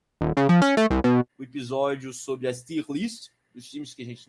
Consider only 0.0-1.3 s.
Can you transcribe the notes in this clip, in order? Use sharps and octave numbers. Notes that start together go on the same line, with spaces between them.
D#1
C#3
F3
C#4
A3
C2
B2